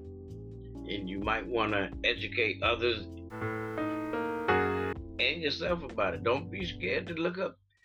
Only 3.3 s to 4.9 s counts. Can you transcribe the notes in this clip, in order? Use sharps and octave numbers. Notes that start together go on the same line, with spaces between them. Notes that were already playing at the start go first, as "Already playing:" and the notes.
Already playing: A2 A4 B4
A2
D#4
A#3
F#2 F#4 G#4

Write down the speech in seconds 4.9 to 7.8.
and yourself about it. Don't be scared to look up